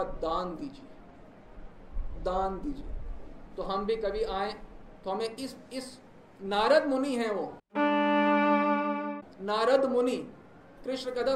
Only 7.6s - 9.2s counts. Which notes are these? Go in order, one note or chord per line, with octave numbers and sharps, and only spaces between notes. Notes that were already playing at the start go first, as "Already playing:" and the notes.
G#3 D4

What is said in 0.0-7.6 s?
दान दीजिए। दान दीजिए। तो हम भी कभी आए तो हमें इस इस नारद मुनि हैं वो